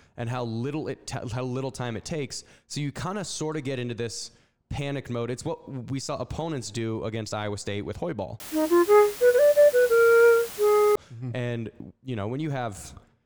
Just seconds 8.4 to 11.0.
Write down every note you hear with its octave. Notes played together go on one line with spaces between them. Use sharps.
D#4
F4
G#4
B4
B4
D5
D5
B4
A#4
G#4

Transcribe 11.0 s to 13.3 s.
Mm-hmm. And you know when you have